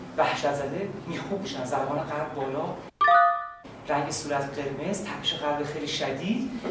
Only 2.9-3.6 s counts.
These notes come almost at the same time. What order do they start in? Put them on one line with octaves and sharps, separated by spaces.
D6 A6 F5 D#6 F#6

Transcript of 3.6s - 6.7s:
رنگ صورت قرمز تپش قلب خیلی شدید